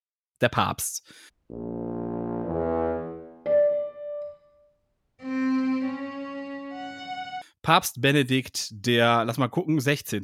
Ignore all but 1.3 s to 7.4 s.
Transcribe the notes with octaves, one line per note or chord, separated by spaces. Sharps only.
A#1
E2
D5
C4
C#4
F#5